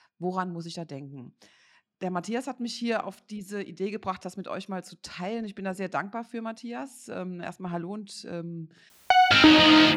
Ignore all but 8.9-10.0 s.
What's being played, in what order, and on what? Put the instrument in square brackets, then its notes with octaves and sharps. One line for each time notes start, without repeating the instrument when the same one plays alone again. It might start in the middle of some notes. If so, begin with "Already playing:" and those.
[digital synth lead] F#5
[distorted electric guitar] G#2 C4 [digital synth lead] F6
[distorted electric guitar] F2 F#3 [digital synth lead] D#4
[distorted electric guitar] D2 F3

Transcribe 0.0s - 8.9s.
Woran muss ich da denken? Der Matthias hat mich hier auf diese Idee gebracht, das mit euch mal zu teilen. Ich bin da sehr dankbar für, Matthias. Ähm, erstmal hallo und ähm,